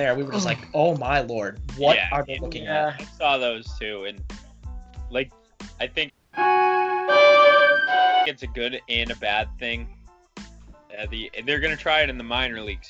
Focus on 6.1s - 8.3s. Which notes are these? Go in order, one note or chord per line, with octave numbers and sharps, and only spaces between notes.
F#4 G#5
D5 G6
F#5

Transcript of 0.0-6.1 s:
there. We were just like, oh my lord, what Yeah, are they looking yeah. at? I saw those too, and like I think